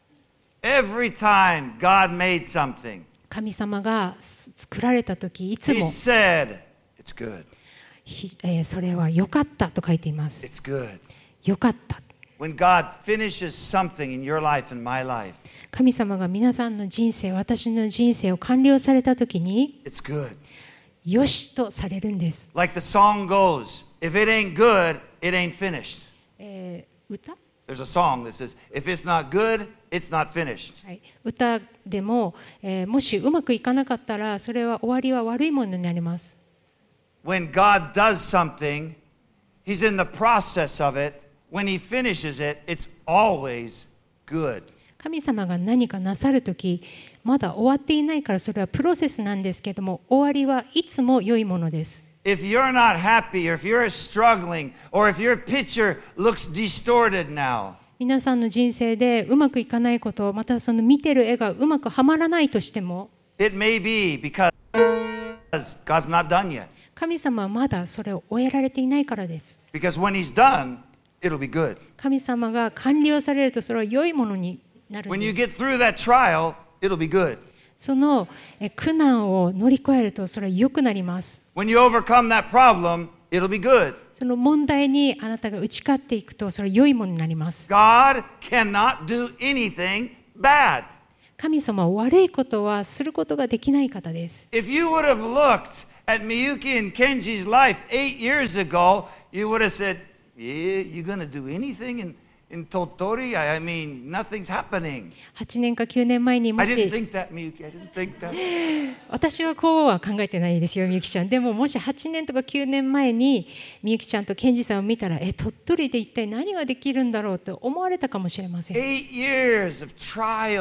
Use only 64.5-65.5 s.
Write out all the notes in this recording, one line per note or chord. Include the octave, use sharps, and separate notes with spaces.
A3 A#4